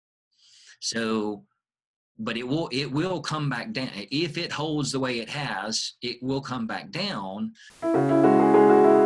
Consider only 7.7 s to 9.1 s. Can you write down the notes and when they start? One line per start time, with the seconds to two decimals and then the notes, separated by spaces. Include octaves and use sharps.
7.82 E4
7.94 C#3 F#4
8.09 E4
8.23 G#3 F#4
8.39 G#4
8.54 G#3 G#4
8.70 F#4
8.84 E4